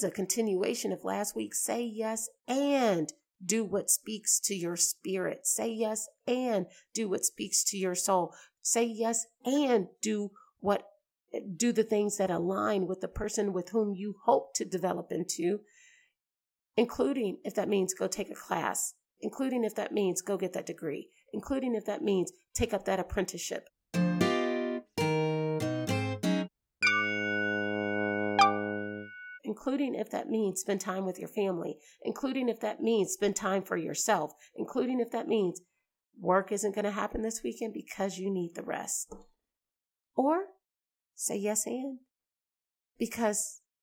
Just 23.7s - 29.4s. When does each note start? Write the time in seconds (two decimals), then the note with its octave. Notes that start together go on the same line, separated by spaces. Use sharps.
23.94 D2 F3 C5
24.21 B3 F4 G4 D5 D#5 F5
24.98 D#3 A#4
25.60 B2 D#4
25.87 G#2 C4 C5
26.23 F#3 C#4 D#4 G#4
26.83 G#2 D6 F#6 C#7 D7 F7
28.39 G5 D6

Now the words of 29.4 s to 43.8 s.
including if that means spend time with your family, including if that means spend time for yourself, including if that means work isn't going to happen this weekend because you need the rest. Or say yes and because